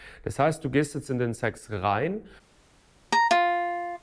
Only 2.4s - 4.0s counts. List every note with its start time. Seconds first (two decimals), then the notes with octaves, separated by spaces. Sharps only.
3.12 A#5
3.31 F4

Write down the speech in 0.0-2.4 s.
Das heißt, du gehst jetzt in den Sex rein